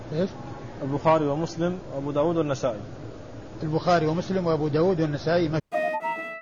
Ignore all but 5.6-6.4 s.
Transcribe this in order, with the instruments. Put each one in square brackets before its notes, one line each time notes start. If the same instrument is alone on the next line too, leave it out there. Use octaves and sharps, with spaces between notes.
[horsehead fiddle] D#5 [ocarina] F5
[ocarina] F5
A5
[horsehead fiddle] E5 [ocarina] A#5